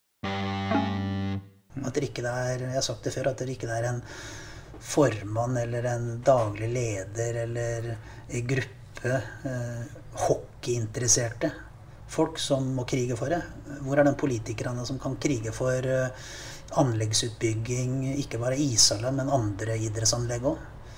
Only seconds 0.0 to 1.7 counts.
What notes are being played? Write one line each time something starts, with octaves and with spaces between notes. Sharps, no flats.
G2 G4
A3 C#4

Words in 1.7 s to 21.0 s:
Mm. At det ikke er Jeg har sagt det før, at det ikke er en formann eller en daglig leder eller en gruppe eh, hockeyinteresserte folk som må krige for det. Hvor er den politikerne som kan krige for eh, anleggsutbygging, ikke bare ishaller, men andre idrettsanlegg òg?